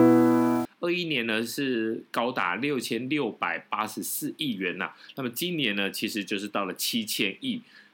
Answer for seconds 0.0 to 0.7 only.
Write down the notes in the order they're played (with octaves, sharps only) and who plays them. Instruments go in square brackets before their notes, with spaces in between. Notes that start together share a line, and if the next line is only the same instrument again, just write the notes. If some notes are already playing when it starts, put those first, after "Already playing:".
Already playing: [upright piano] B2 B3 E4